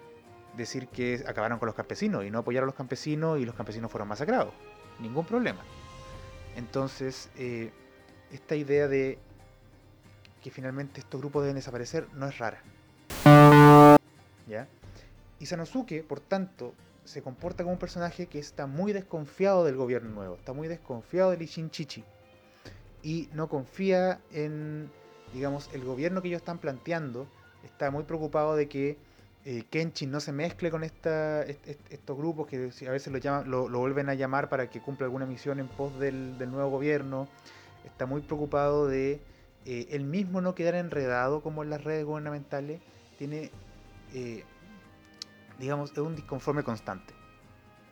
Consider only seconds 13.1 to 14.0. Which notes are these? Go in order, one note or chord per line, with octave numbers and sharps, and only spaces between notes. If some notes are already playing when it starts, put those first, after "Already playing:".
D3
D3